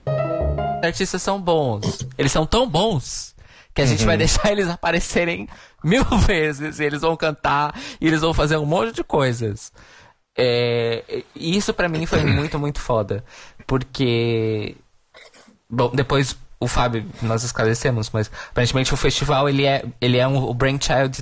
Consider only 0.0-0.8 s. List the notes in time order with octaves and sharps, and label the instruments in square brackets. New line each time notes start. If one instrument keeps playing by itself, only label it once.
[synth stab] C#3 [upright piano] D#5
[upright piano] E5
[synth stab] E3
[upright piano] D#5
[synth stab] D2
[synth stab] G#3 [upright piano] F5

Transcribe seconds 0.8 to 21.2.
artistas são bons. Eles são tão bons que a gente vai uhum. deixar eles aparecerem mil vezes e eles vão cantar e eles vão fazer um monte de coisas. É, isso para mim foi muito, muito foda. Porque. Bom, depois o Fábio, nós esclarecemos, mas aparentemente o festival ele é, ele é um, o brainchild